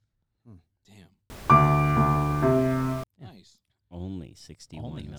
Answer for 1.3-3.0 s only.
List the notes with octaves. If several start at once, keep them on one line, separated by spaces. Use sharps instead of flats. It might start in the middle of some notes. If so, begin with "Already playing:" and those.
D2 D6
D2
C3